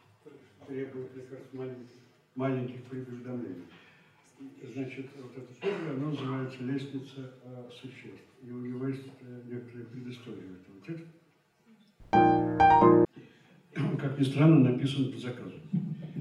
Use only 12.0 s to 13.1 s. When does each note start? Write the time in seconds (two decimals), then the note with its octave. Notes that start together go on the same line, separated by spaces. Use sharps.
12.13 A#2 F3 A#3 D#4 G5
12.60 G5
12.70 A#5
12.81 A#2 F3 D#4 C6